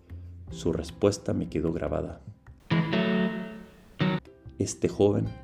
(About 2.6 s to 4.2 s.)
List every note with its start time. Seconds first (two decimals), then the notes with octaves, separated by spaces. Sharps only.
2.71 E3 G#3
2.93 F#3 A3
4.01 D#3 F#3